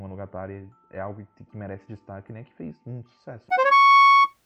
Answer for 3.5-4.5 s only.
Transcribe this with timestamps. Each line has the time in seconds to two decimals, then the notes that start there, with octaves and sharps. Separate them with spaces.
3.51 F#5
3.58 C5
3.64 C#5
3.71 C#6